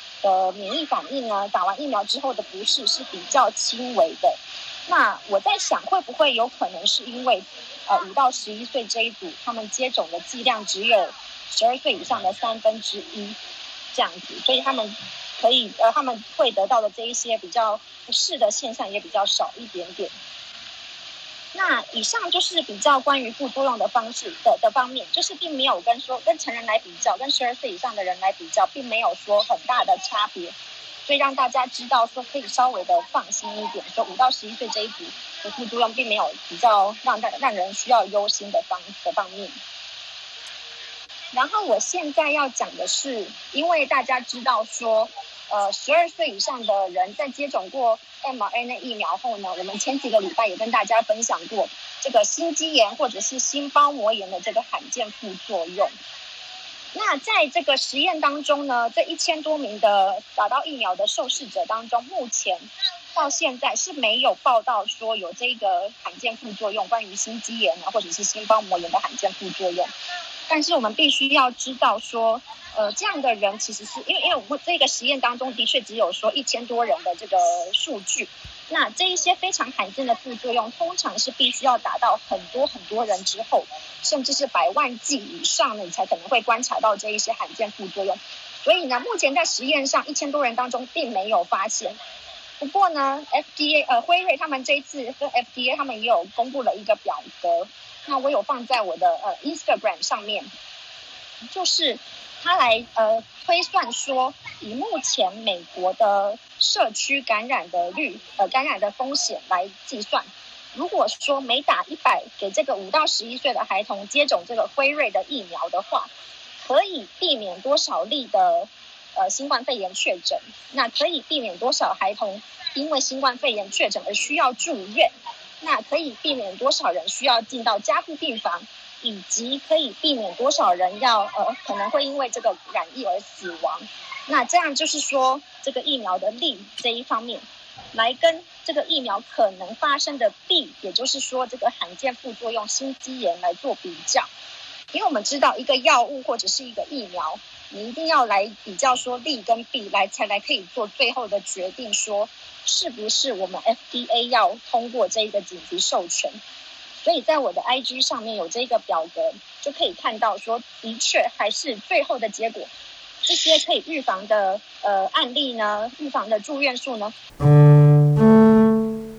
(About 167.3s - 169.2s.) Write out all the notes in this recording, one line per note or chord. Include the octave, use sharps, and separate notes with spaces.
D3
A3